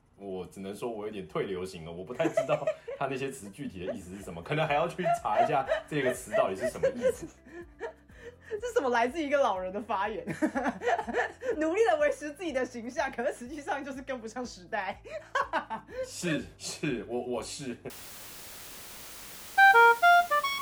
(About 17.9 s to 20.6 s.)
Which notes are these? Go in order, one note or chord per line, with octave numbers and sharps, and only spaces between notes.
G5
A#4
F5
D5
C#6